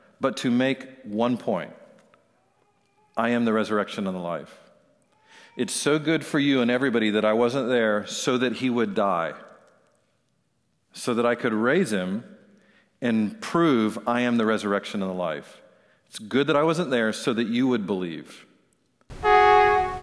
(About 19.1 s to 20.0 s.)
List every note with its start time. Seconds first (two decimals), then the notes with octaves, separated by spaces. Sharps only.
19.25 F#4 G#4